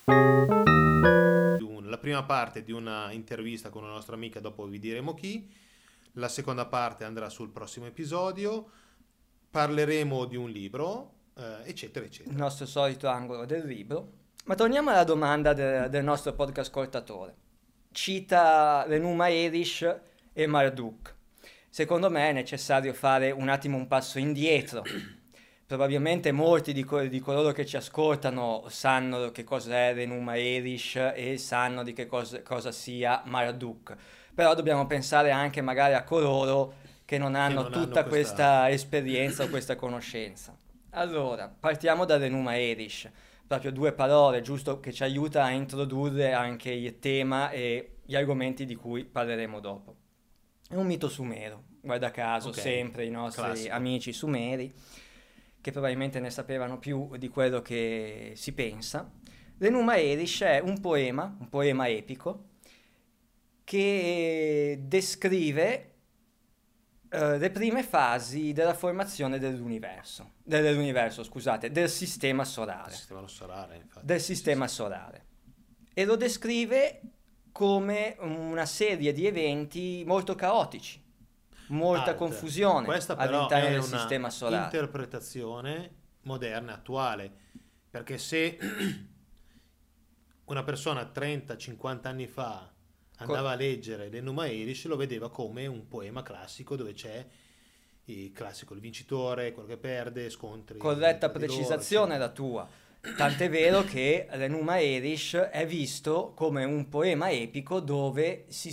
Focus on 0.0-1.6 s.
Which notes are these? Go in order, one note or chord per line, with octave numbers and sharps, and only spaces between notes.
C3 G#4 C#5 A#6
G#3 A4
D#2 D#6 E6 A#6
F3 B4 D5 G#6